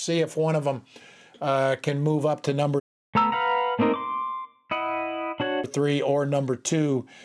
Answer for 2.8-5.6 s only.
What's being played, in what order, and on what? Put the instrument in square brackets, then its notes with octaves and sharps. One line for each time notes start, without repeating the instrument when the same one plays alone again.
[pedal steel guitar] A3 B3 A#5 E6
B4 F5 F#5 A#5
A3 A#3 C4 D#4 A#4
C6 D6
E4 D#5 F#5
D4 F#4 C#5 F#5